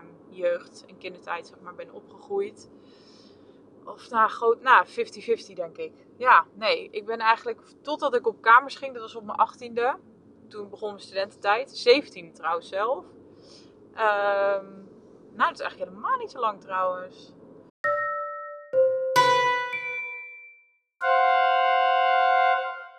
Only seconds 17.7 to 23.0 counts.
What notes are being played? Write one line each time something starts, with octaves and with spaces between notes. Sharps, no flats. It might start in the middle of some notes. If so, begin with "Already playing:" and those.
D5 E6 A#6
C5
B4
D7
C5 F5 F#5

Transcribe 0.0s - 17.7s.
jeugd en kindertijd zeg maar, ben opgegroeid. Of nou, groot, nou, 50-50 denk ik. Ja, nee, ik ben eigenlijk, totdat ik op kamers ging, dat was op mijn 18e. Toen begon mijn studententijd. 17 trouwens zelf. Um, nou, dat is eigenlijk helemaal niet zo lang trouwens.